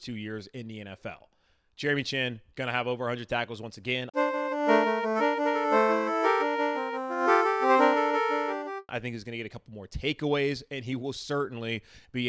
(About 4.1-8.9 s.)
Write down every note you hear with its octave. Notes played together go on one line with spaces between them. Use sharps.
D4 C5
D4
D4
A3 A#4
A3
A3
A4
D4 A#4
D4
A#4
A4
A3 C5
E4
A4
G4 A#4
D4
D4
C4
C4
F4
G4 A4
G4
C4
C5
D4 A#4
A4
A4
D4
G4
G4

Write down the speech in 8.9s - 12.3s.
I think he's going to get a couple more takeaways, and he will certainly be